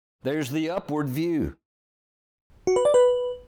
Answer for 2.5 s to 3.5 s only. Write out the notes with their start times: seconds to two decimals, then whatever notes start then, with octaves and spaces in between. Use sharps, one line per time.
2.67 F#4
2.76 B4
2.85 D5
2.94 B4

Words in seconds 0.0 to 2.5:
there's the upward view.